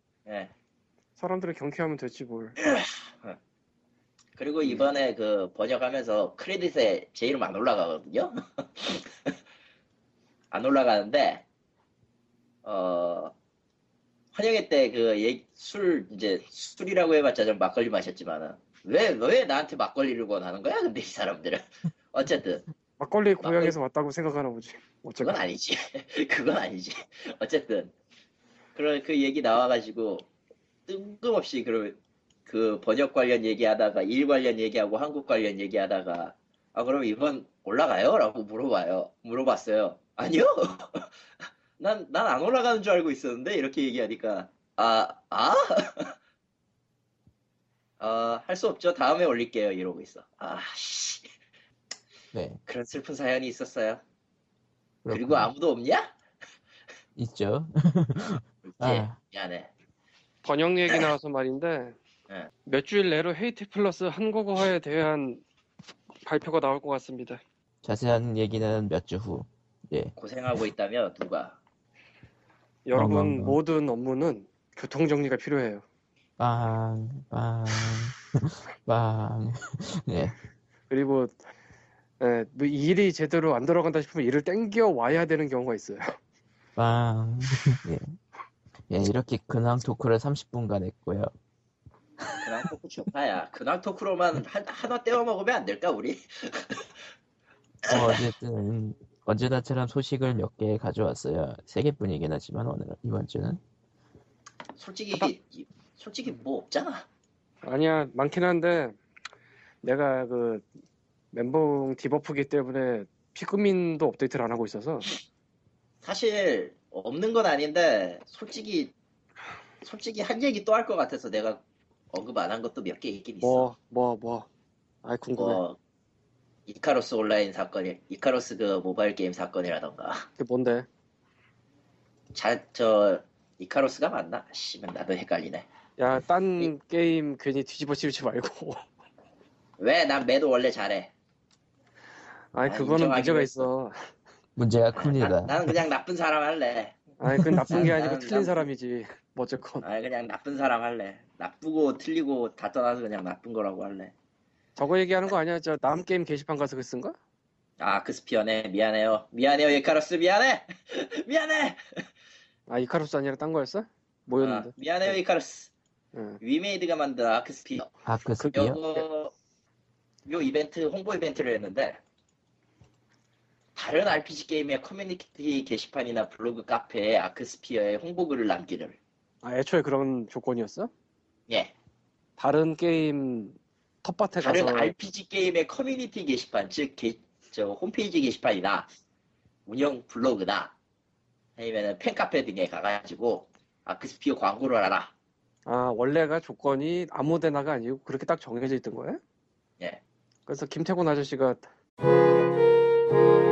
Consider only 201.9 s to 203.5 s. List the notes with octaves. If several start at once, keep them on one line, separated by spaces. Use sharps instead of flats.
C#3 F3 G#3 B4
A#4
C#3 F3 G#3 A#4